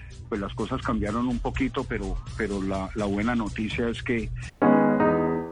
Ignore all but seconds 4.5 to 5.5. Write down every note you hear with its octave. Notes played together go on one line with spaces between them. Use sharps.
D#3 G#3 B3 C#4
E2 D#4